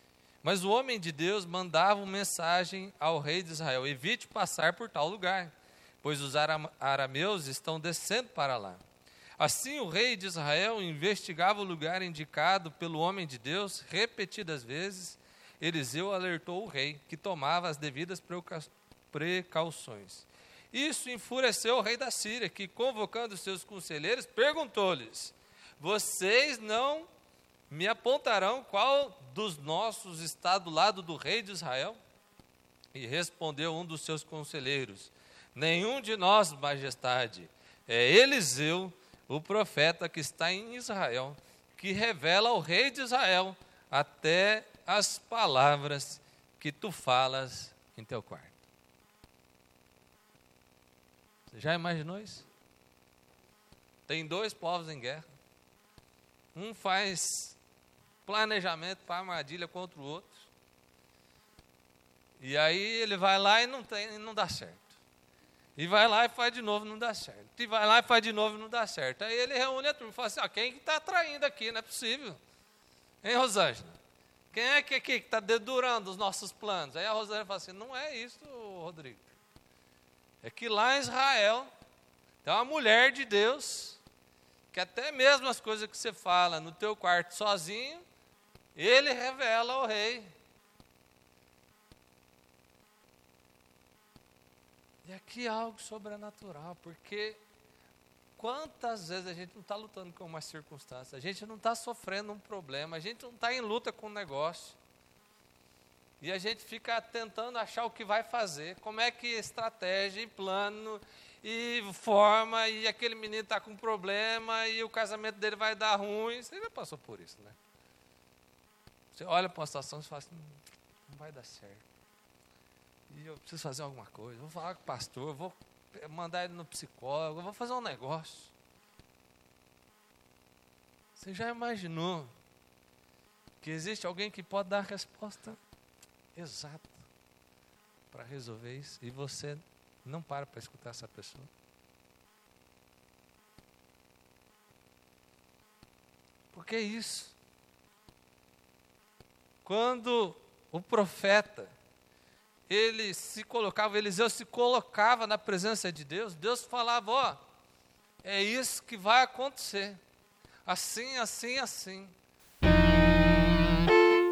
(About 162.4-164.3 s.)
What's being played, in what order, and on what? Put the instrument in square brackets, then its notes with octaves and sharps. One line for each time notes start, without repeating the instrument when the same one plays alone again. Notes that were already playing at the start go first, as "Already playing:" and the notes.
[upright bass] E1 F3 [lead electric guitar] E3 [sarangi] D#4
[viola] F4 [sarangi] A4